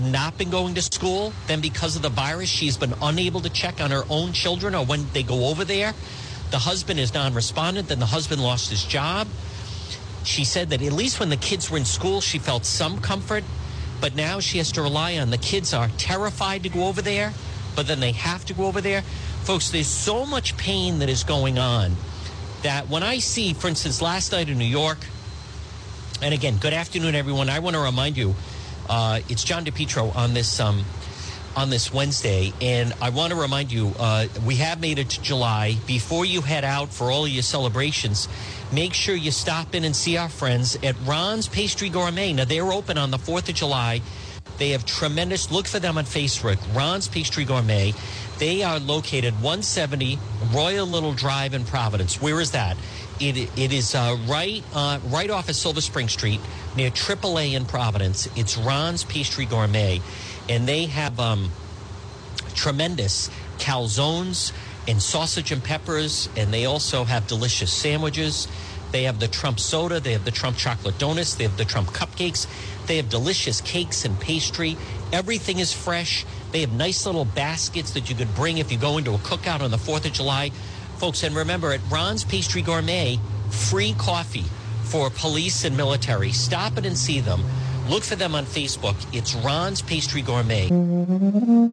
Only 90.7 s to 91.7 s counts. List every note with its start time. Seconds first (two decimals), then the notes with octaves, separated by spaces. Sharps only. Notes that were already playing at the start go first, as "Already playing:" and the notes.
Already playing: F3
91.07 F#3
91.19 G3
91.33 G#3
91.41 B3
91.46 A#3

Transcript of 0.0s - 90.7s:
not been going to school. Then, because of the virus, she's been unable to check on her own children or when they go over there. The husband is non respondent. Then the husband lost his job. She said that at least when the kids were in school, she felt some comfort. But now she has to rely on the kids are terrified to go over there, but then they have to go over there. Folks, there's so much pain that is going on that when I see, for instance, last night in New York, and again, good afternoon, everyone. I want to remind you, uh, it's John DePetro on this um, on this Wednesday, and I want to remind you, uh, we have made it to July. Before you head out for all your celebrations, make sure you stop in and see our friends at Ron's Pastry Gourmet. Now they're open on the Fourth of July. They have tremendous. Look for them on Facebook. Ron's Pastry Gourmet. They are located 170 Royal Little Drive in Providence. Where is that? It, it is uh, right uh, right off of Silver Spring Street near AAA in Providence. It's Ron's Pastry Gourmet, and they have um, tremendous calzones and sausage and peppers, and they also have delicious sandwiches. They have the Trump soda, they have the Trump chocolate donuts, they have the Trump cupcakes, they have delicious cakes and pastry. Everything is fresh. They have nice little baskets that you could bring if you go into a cookout on the 4th of July. Folks, and remember at Ron's Pastry Gourmet, free coffee for police and military. Stop it and see them. Look for them on Facebook. It's Ron's Pastry Gourmet,